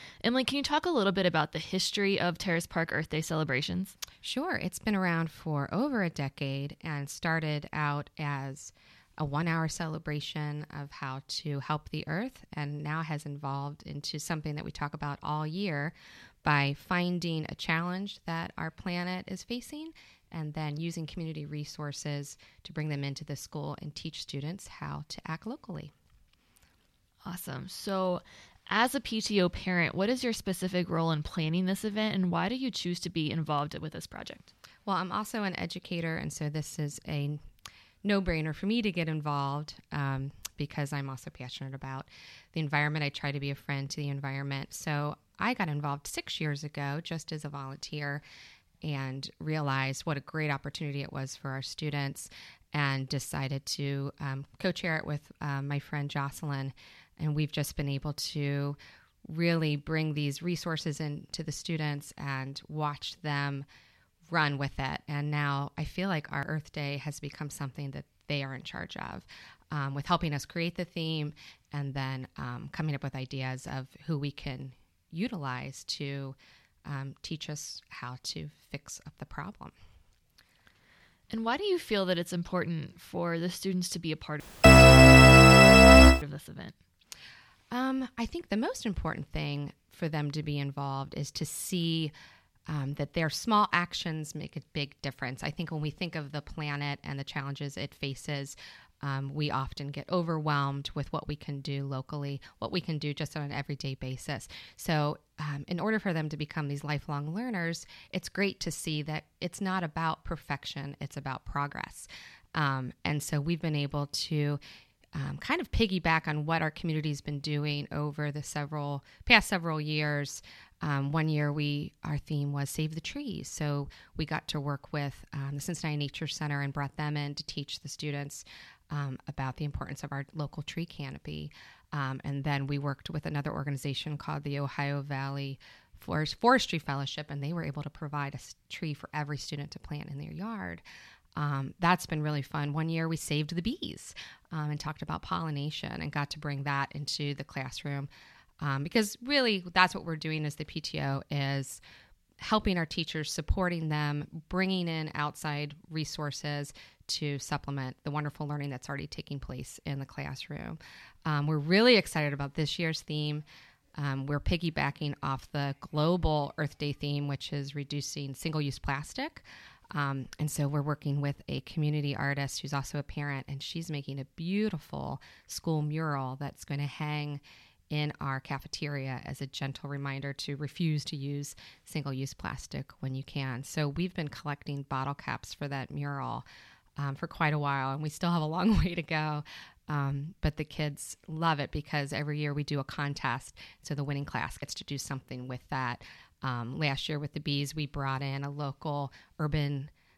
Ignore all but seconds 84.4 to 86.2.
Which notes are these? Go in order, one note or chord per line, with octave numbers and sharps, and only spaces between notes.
C2 E5 E7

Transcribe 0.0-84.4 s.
Emily, can you talk a little bit about the history of Terrace Park Earth Day celebrations? Sure. It's been around for over a decade and started out as a one hour celebration of how to help the earth and now has evolved into something that we talk about all year by finding a challenge that our planet is facing and then using community resources to bring them into the school and teach students how to act locally. Awesome. So, as a PTO parent, what is your specific role in planning this event and why do you choose to be involved with this project? Well, I'm also an educator, and so this is a no brainer for me to get involved um, because I'm also passionate about the environment. I try to be a friend to the environment. So I got involved six years ago just as a volunteer and realized what a great opportunity it was for our students and decided to um, co chair it with uh, my friend Jocelyn. And we've just been able to really bring these resources into the students and watch them run with it. And now I feel like our Earth Day has become something that they are in charge of. Um, with helping us create the theme and then um, coming up with ideas of who we can utilize to um, teach us how to fix up the problem. And why do you feel that it's important for the students to be a part